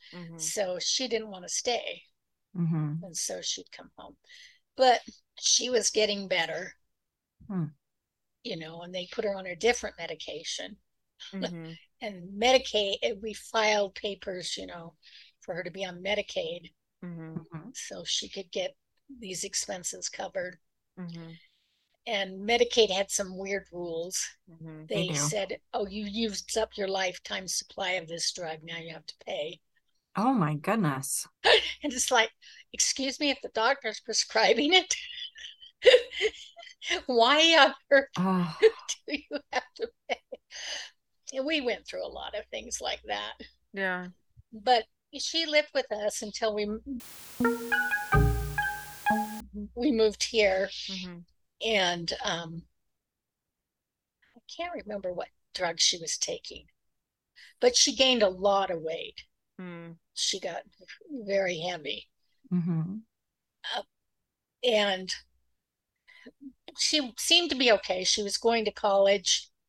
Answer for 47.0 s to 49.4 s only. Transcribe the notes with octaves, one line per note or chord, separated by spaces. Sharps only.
B3 A#4
G#5 F#6
G#5
A#1 D3 G#4 G5
G#5 G6
A3 G#5